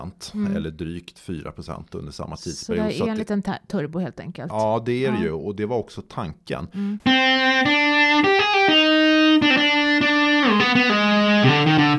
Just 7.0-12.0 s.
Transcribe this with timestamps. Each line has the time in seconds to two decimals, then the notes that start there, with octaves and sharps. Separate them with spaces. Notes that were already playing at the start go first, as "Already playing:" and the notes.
7.07 C4
7.66 D4
8.24 G4
8.39 G#4
8.54 G4
8.68 D#4
9.42 D4
9.50 C4
9.57 D4
10.01 D4
10.49 G#3
10.60 B3
10.75 B3
10.90 G#3
11.43 C3
11.49 D3
11.66 D#3
11.78 D3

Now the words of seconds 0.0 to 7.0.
mm. eller drygt 4% under samma tidsperiod. Så det är en liten turbo helt enkelt? Ja, det är det ja. ju och det var också tanken. Mm.